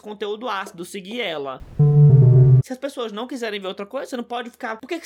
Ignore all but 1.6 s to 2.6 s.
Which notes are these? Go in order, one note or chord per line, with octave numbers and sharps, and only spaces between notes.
D3
C3
B2
C3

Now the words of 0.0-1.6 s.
conteúdo ácido, seguir ela.